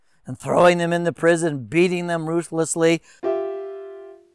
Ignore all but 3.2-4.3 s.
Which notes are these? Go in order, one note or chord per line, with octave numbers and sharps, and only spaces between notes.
F4 G4 E5